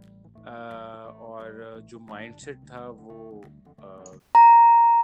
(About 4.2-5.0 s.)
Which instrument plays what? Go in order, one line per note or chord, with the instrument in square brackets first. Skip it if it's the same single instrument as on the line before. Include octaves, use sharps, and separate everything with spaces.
[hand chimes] A#5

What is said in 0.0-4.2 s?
आ, और जो mindset था वो आ,